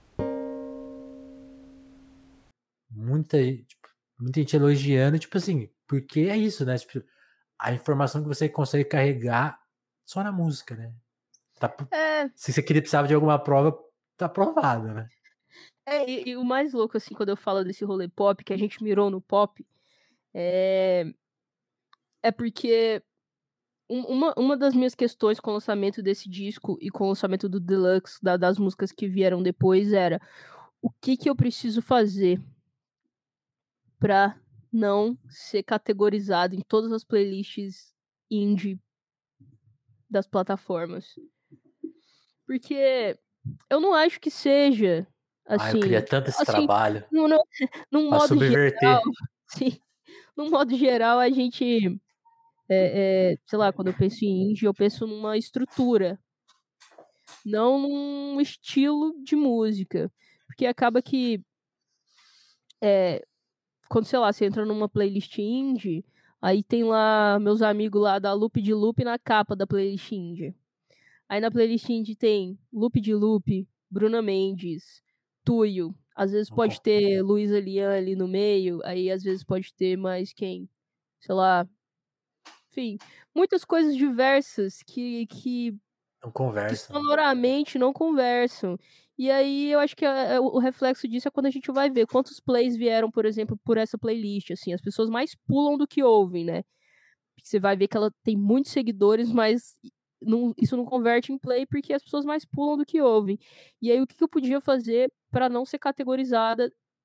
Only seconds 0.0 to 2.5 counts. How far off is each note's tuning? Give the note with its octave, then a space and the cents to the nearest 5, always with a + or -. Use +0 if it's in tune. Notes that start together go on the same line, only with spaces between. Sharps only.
C4 +40 A#4 +0 D5 +40